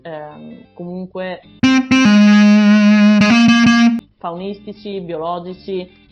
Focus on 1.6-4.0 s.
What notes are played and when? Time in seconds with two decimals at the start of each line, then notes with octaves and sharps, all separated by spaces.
1.64 C4
1.92 C4
2.05 G#3
3.21 G#3
3.30 A#3
3.48 A#3
3.66 A#3